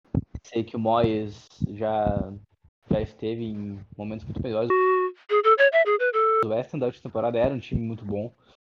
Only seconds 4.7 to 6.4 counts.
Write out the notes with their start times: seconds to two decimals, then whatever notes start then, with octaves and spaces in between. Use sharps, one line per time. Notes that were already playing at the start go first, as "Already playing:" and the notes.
Already playing: F#4
5.30 G#4
5.44 A4
5.58 C#5
5.72 E5
5.86 G#4
6.00 B4
6.13 A4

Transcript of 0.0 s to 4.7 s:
Sei que o Moyes já, já esteve em momentos muito melhores.